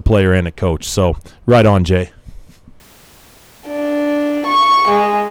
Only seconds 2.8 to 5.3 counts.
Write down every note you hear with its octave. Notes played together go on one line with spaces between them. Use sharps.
D4
C#6
G#3